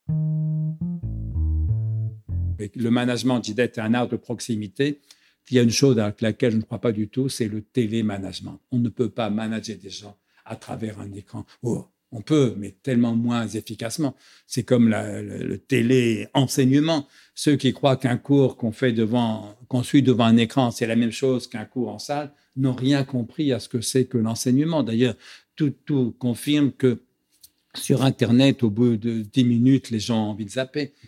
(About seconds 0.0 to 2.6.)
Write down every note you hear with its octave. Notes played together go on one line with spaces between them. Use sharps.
D#3
F3
A1
D#2
A2
F1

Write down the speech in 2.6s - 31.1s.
Et le management, je est un art de proximité. Il y a une chose avec laquelle je ne crois pas du tout, c'est le télémanagement. On ne peut pas manager des gens à travers un écran. Oh, on peut, mais tellement moins efficacement. C'est comme le, le télé-enseignement. Ceux qui croient qu'un cours qu'on fait devant, qu'on suit devant un écran, c'est la même chose qu'un cours en salle, n'ont rien compris à ce que c'est que l'enseignement. D'ailleurs, tout, tout confirme que sur Internet, au bout de dix minutes, les gens ont envie de zapper.